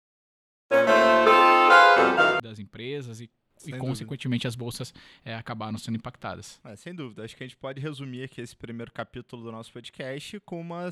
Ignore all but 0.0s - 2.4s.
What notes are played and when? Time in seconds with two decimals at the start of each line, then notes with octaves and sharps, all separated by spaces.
0.71 A#2 C#4
0.87 D#2 A3 F4 A4 C5
1.26 C4 D#4 F4 A4
1.70 G#4 B4 C5 F5
1.97 F2 B2 G3 A4
2.18 F#2 D#3 E3 F5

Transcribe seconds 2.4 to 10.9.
das empresas e sem e, consequentemente, as bolsas é, acabaram sendo impactadas. É, sem dúvida. Acho que a gente pode resumir aqui esse primeiro capítulo do nosso podcast com uma